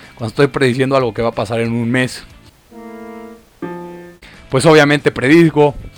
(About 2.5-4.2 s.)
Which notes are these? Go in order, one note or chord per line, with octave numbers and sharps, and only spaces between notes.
A3 A#3 E4
B1 F3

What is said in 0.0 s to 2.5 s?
cuando estoy prediciendo algo que va a pasar en un mes?